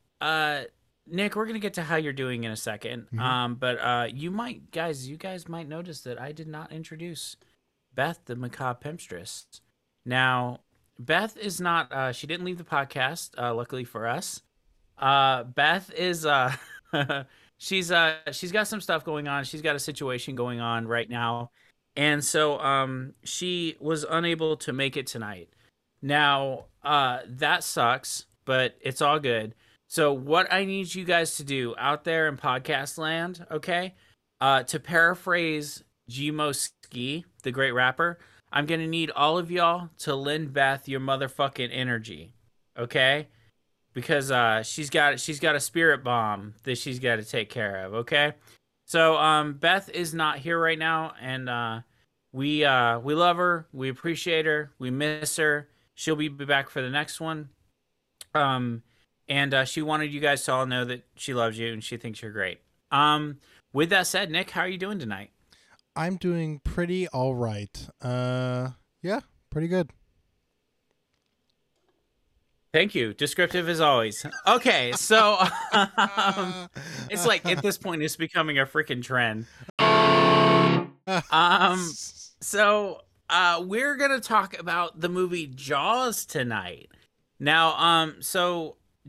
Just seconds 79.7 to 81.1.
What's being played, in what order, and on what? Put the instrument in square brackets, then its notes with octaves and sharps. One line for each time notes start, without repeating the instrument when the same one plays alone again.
[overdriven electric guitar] C#3 F3 [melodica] A3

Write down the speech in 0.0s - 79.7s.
uh, Nick, we're gonna get to how you're doing in a 2nd Um, but uh, you might, guys, you guys might notice that I did not introduce Beth, the macabre pimpstress. Now, Beth is not. Uh, she didn't leave the podcast. Uh, luckily for us, uh, Beth is. Uh, she's uh, she's got some stuff going on. She's got a situation going on right now, and so um, she was unable to make it tonight. Now, uh, that sucks, but it's all good. So, what I need you guys to do out there in podcast land, okay? Uh, to paraphrase Gmo Ski, the great rapper, I'm gonna need all of y'all to lend Beth your motherfucking energy, okay? Because uh, she's got she's got a spirit bomb that she's got to take care of, okay? So um, Beth is not here right now, and uh, we uh, we love her, we appreciate her, we miss her. She'll be back for the next one. Um, and uh, she wanted you guys to all know that she loves you and she thinks you're great. Um, with that said, Nick, how are you doing tonight? I'm doing pretty all right. Uh, yeah, pretty good. Thank you. Descriptive as always. Okay, so um, it's like at this point it's becoming a freaking trend.